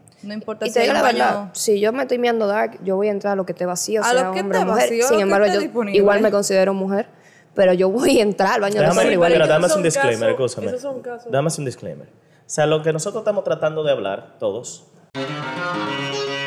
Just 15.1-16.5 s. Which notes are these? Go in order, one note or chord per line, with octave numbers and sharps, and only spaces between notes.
C3
D3
B2
F3
G#2
C#3
C#3
G#4
C#3